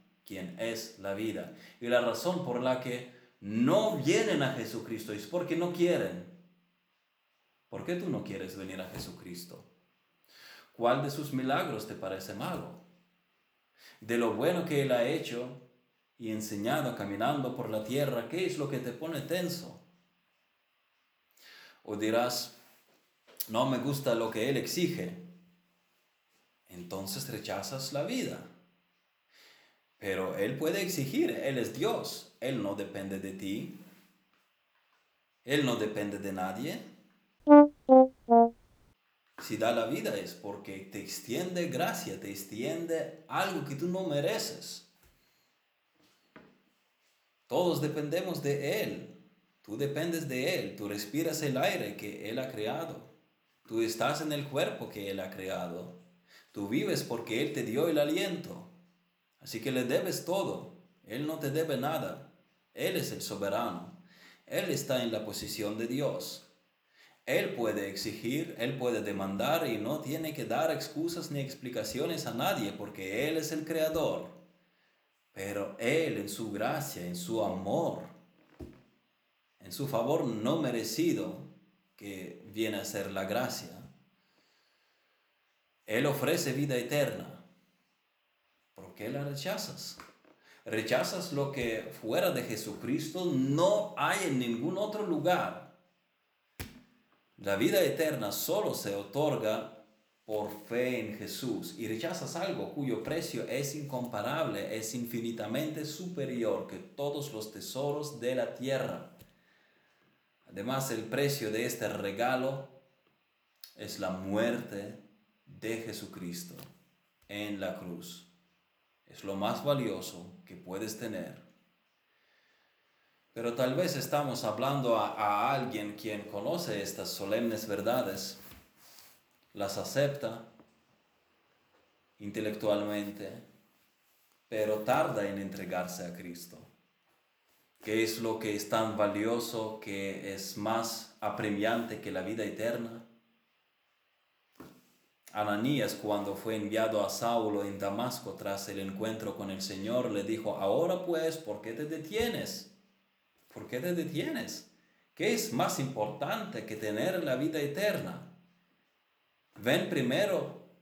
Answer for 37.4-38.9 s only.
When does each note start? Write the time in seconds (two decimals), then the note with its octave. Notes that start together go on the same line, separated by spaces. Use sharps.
37.49 D4
37.89 C4
38.30 A#3